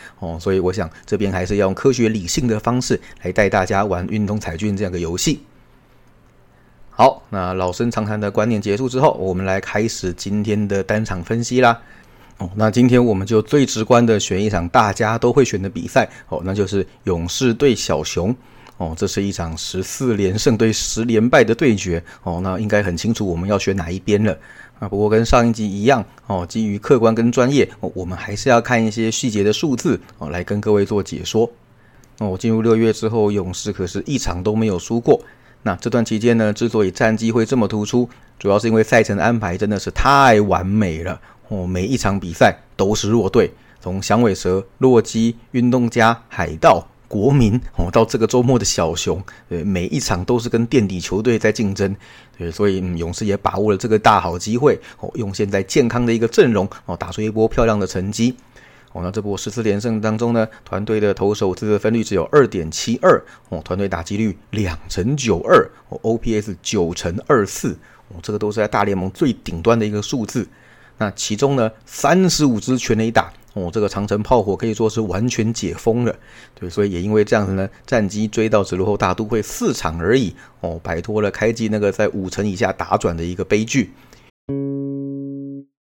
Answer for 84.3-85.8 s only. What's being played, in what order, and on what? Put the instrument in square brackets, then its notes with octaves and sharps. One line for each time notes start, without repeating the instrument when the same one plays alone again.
[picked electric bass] C#3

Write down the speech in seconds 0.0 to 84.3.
哦，所以我想这边还是要用科学理性的方式来带大家玩运动彩券这样的游戏。好，那老生常谈的观念结束之后，我们来开始今天的单场分析啦。哦，那今天我们就最直观的选一场大家都会选的比赛。哦，那就是勇士对小熊。哦，这是一场十四连胜对十连败的对决。哦，那应该很清楚我们要选哪一边了。啊。不过跟上一集一样哦，基于客观跟专业，我们还是要看一些细节的数字哦，来跟各位做解说哦。进入六月之后，勇士可是一场都没有输过。那这段期间呢，之所以战绩会这么突出，主要是因为赛程安排真的是太完美了哦，每一场比赛都是弱队，从响尾蛇、洛基、运动家、海盗、国民哦，到这个周末的小熊，对，每一场都是跟垫底球队在竞争，对，所以勇士也把握了这个大好机会哦，用现在健康的一个阵容哦，打出一波漂亮的成绩。哦，那这波十四连胜当中呢，团队的投手自责分率只有二点七二，哦，团队打击率两成九二，哦，OPS 九成二四，哦，这个都是在大联盟最顶端的一个数字。那其中呢，三十五支全垒打，哦，这个长城炮火可以说是完全解封了。对，所以也因为这样子呢，战机追到直落后大都会四场而已，哦，摆脱了开机那个在五成以下打转的一个悲剧。